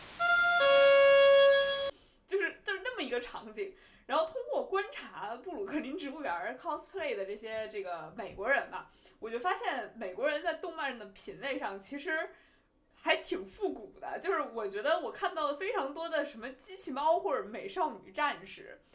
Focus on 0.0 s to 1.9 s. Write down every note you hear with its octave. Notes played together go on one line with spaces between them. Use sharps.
F5
C#5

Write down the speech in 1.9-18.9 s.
就是就是那么一个场景。然后通过观察布鲁克林植物园 cosplay 的这些这个美国人吧，我就发现美国人在动漫的品味上其实还挺复古的。就是我觉得我看到了非常多的什么机器猫或者美少女战士，